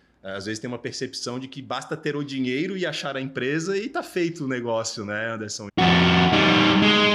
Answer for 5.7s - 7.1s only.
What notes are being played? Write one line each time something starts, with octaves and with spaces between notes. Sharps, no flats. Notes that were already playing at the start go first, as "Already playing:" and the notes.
F2 F#4
G3 D#4
G#3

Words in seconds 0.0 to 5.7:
às vezes tem uma percepção de que basta ter o dinheiro e achar a empresa e tá feito o negócio, né, Anderson?